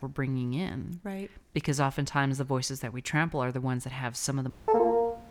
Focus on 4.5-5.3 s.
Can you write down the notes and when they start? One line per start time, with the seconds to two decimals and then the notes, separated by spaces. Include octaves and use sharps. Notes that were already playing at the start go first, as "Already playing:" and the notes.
4.68 A4
4.74 A#3
4.80 F4
4.85 A#3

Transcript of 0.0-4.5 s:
we're bringing in. Right. Because oftentimes the voices that we trample are the ones that have some of the